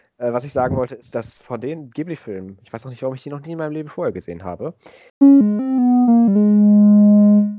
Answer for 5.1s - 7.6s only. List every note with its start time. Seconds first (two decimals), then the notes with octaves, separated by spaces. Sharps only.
5.21 C#4
5.41 G#3
5.59 C4
5.78 B3
6.08 A#3
6.28 G3
6.35 G#3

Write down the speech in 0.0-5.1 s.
äh, was ich sagen wollte, ist, dass von den Ghibli-Filmen, ich weiß auch nicht, warum ich die noch nie in meinem Leben vorher gesehen habe,